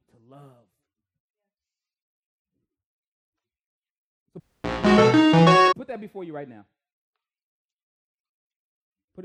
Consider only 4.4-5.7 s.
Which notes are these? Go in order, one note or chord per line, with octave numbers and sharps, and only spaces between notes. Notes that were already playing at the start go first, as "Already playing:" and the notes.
A#1
A#1 G#3 F#4
B2 A4
D#4
E3
F#4 C#5 C#6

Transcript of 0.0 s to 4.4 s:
to love. So